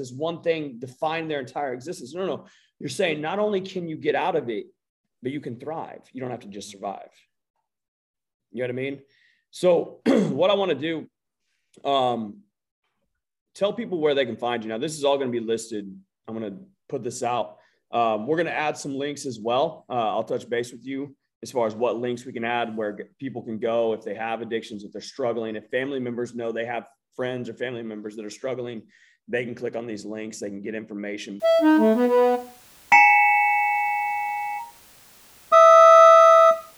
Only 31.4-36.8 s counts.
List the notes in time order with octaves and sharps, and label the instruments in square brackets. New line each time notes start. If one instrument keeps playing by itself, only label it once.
[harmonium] E5
D#4
A3
B3
B3
[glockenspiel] G#5 A#5 B6 C#7 E7
[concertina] E5 D#6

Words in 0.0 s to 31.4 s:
this one thing defined their entire existence. No no you're saying not only can you get out of it but you can thrive. You don't have to just survive you know what i mean so, what I want to do, um, tell people where they can find you. Now, this is all going to be listed. I'm going to put this out. Um, we're going to add some links as well. Uh, I'll touch base with you as far as what links we can add, where people can go if they have addictions, if they're struggling, if family members know they have friends or family members that are struggling, they can click on these links, they can get information.